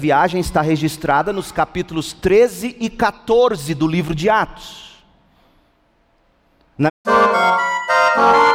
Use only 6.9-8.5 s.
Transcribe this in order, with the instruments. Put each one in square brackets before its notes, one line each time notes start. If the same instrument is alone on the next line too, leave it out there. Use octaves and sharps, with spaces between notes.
[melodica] G#3 A#3 C5 D5
F#3 F5 C#6
B5
C5 D#5 F5 A#5
F#3 A#3 C#4
D4 A#4 D5 C6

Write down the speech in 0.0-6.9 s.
viagem está registrada nos capítulos 13 e 14 do livro de Atos. Na